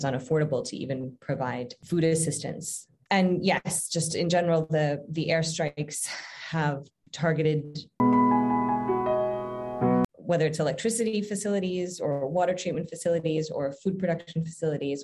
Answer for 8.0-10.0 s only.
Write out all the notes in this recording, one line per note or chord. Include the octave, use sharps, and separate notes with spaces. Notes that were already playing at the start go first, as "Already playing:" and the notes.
Already playing: B2 G#3 B3 B5
B5
G#5
G#5
G#5
F#4
D#5
B2 F#3 B3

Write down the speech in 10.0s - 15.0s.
whether it's electricity facilities or water treatment facilities or food production facilities